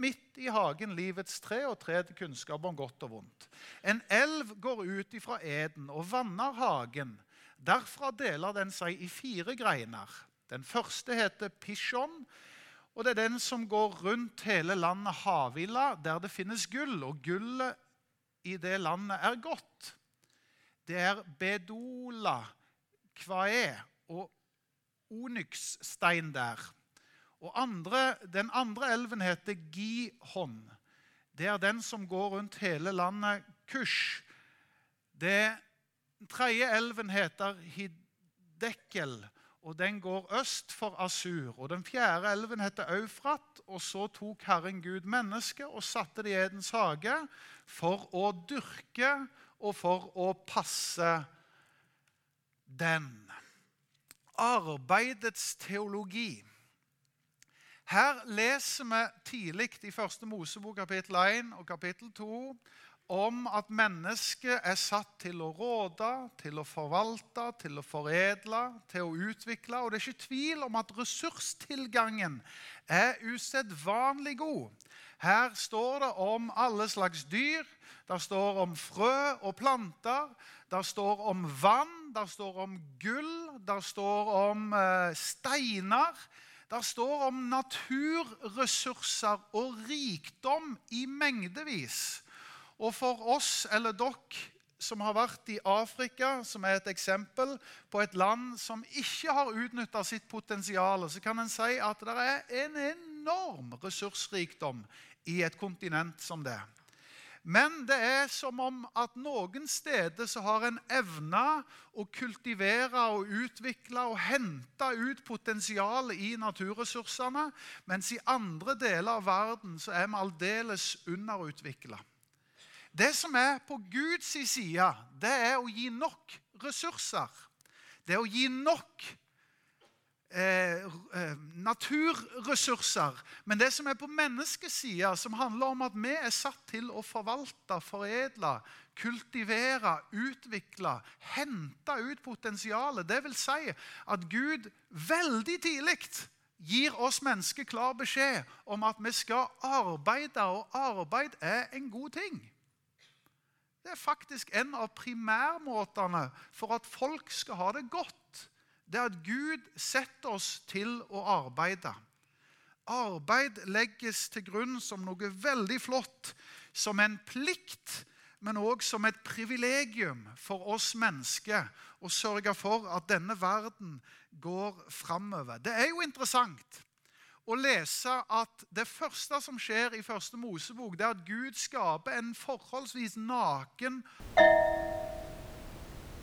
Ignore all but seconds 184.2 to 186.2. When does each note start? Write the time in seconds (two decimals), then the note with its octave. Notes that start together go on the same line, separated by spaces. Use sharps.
184.37 E4 D#5 E5 F#5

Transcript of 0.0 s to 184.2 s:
midt i hagen livets tre og tre til kunnskap om godt og vondt. En elv går ut ifra Eden og vanner hagen. Derfra deler den seg i fire greiner. Den første heter Pishon. Og det er den som går rundt hele landet Havila, der det finnes gull. Og gullet i det landet er godt. det er bedola, kvae og onyxstein der. Og andre, Den andre elven heter Gihon. Det er den som går rundt hele landet Kush. Den tredje elven heter Hidekkel, og den går øst for Asur. Og Den fjerde elven heter Eufrat, og så tok Herren Gud mennesket og satte det i Edens hage for å dyrke og for å passe den. Arbeidets teologi. Her leser vi tidlig i første Mosebok kapittel 1 og kapittel 2 om at mennesket er satt til å råde, til å forvalte, til å foredle, til å utvikle. Og det er ikke tvil om at ressurstilgangen er usedvanlig god. Her står det om alle slags dyr. Det står om frø og planter. Det står om vann. Det står om gull. Det står om eh, steiner. Det står om naturressurser og rikdom i mengdevis. Og for oss, eller dere som har vært i Afrika, som er et eksempel på et land som ikke har utnytta sitt potensial, så kan en si at det er en enorm ressursrikdom i et kontinent som det. Men det er som om at noen steder så har en evna å kultivere og utvikle og hente ut potensialet i naturressursene, mens i andre deler av verden så er vi aldeles underutvikla. Det som er på Guds side, det er å gi nok ressurser. Det er å gi nok eh, eh, naturressurser. Men det som er på menneskets side, som handler om at vi er satt til å forvalte, foredle, kultivere, utvikle, hente ut potensialet. Det vil si at Gud veldig tidlig gir oss mennesker klar beskjed om at vi skal arbeide, og arbeid er en god ting. Det er faktisk en av primærmåtene for at folk skal ha det godt. Det er at Gud setter oss til å arbeide. Arbeid legges til grunn som noe veldig flott, som en plikt, men òg som et privilegium for oss mennesker å sørge for at denne verden går framover. Det er jo interessant å lese at det første som skjer i første Mosebok, det er at Gud skaper en forholdsvis naken